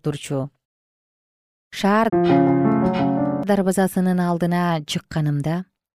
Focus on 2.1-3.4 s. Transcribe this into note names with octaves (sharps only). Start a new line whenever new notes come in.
F3
C#3
C#3
A3
F#3
C#3
D4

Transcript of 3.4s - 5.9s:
дарбазасынын алдына чыкканымда